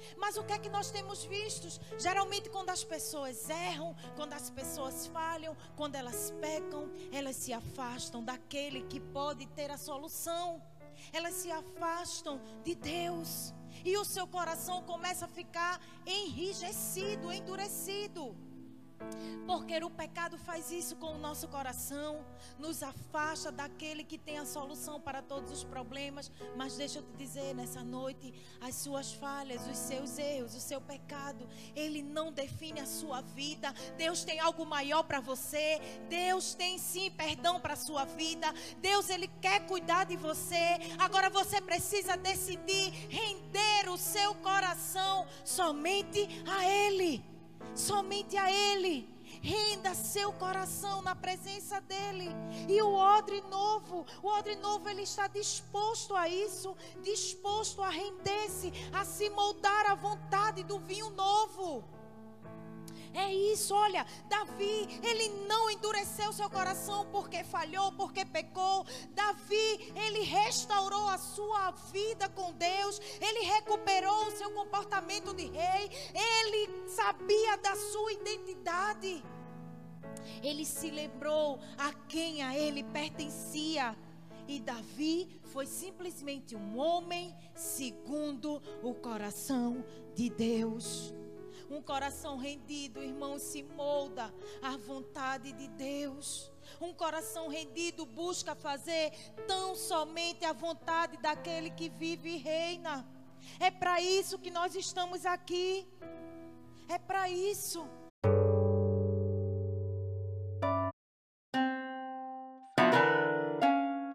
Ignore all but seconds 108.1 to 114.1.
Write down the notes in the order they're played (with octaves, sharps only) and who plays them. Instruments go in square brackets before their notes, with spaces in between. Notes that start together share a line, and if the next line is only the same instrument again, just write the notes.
[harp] G2 [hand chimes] G#4 A4 C#5
[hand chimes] C#4 E5 B5 [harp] D5
[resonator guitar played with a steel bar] C4
F3 B3 D4 E4 F#4
D3 E3 D4 F4 A#4 B4
C#4 F5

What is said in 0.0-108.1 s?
Mas o que é que nós temos visto? Geralmente, quando as pessoas erram, quando as pessoas falham, quando elas pecam, elas se afastam daquele que pode ter a solução. Elas se afastam de Deus. E o seu coração começa a ficar enrijecido, endurecido. Porque o pecado faz isso com o nosso coração, nos afasta daquele que tem a solução para todos os problemas. Mas deixa eu te dizer nessa noite: as suas falhas, os seus erros, o seu pecado, ele não define a sua vida. Deus tem algo maior para você. Deus tem sim perdão para a sua vida. Deus, ele quer cuidar de você. Agora você precisa decidir render o seu coração somente a Ele somente a Ele. Renda seu coração na presença dele. E o odre novo, o odre novo, ele está disposto a isso, disposto a render-se, a se moldar à vontade do vinho novo. É isso, olha, Davi, ele não endureceu seu coração porque falhou, porque pecou. Davi, ele restaurou a sua vida com Deus, ele recuperou o seu comportamento de rei, ele sabia da sua identidade. Ele se lembrou a quem a ele pertencia. E Davi foi simplesmente um homem segundo o coração de Deus. Um coração rendido, irmão, se molda à vontade de Deus. Um coração rendido busca fazer tão somente a vontade daquele que vive e reina. É para isso que nós estamos aqui. É para isso.